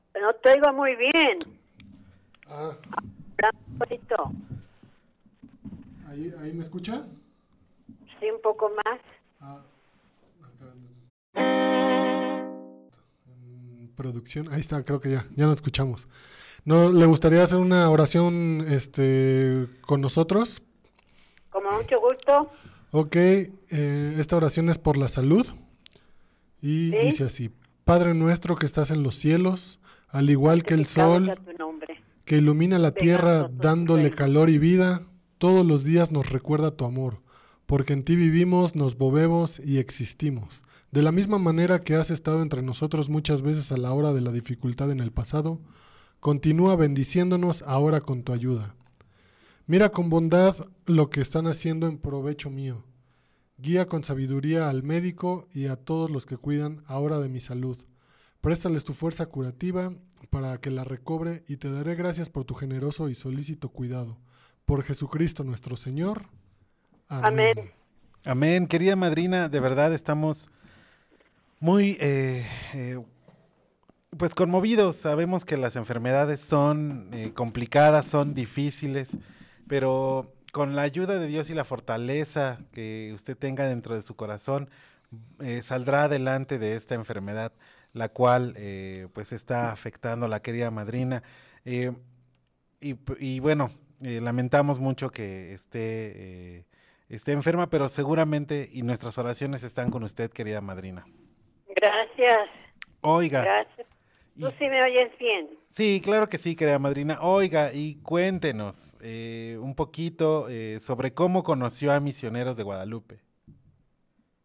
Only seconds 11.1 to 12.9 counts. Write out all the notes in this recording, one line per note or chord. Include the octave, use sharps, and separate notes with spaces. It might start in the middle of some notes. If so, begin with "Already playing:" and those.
G3 C4 D#4